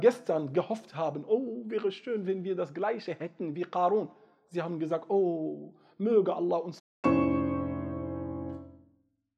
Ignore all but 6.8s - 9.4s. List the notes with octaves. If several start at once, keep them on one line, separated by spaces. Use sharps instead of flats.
F1 A2 C#4 C5 C#6 E7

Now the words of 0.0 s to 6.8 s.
gestern gehofft haben, oh, wäre schön, wenn wir das gleiche hätten wie Qarun. Sie haben gesagt, oh, möge Allah uns